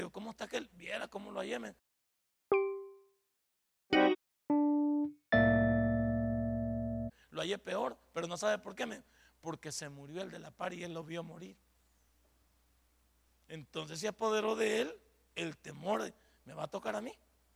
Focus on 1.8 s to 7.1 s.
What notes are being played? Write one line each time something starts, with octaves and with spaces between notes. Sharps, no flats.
G4 C6 D7
G3 C4 D#4 F#4 G4
D4
C2 A2 A#3 D5 E5 A6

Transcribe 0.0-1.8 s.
digo, ¿cómo está que él? Viera cómo lo hallé,